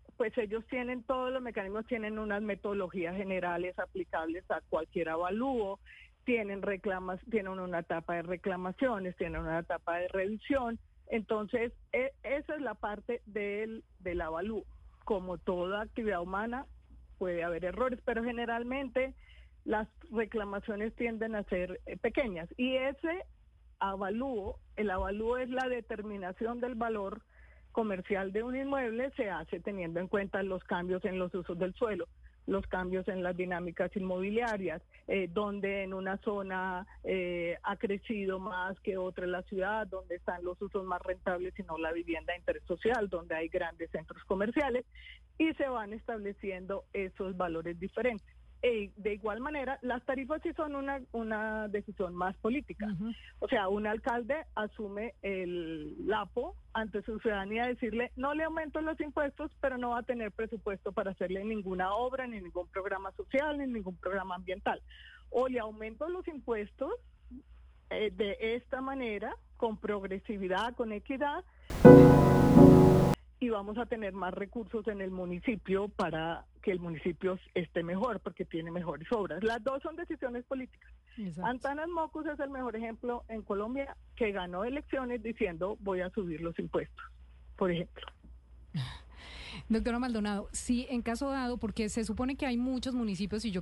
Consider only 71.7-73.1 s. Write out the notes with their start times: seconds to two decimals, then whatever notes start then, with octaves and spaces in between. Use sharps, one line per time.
71.84 F#1 E2 C#3 F#3 B4
72.56 F#1 E2 C#3 F#3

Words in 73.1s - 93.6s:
y vamos a tener más recursos en el municipio para que el municipio esté mejor porque tiene mejores obras. Las dos son decisiones políticas. Antanas Mocus es el mejor ejemplo en Colombia que ganó elecciones diciendo voy a subir los impuestos, por ejemplo. Doctora Maldonado, sí, en caso dado, porque se supone que hay muchos municipios y yo